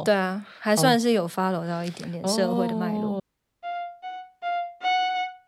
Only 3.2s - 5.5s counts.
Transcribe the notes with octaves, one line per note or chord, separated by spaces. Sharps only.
F5
F#5
F5
F#5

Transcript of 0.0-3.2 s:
对啊，还算是有 follow 到一点点社会的脉络。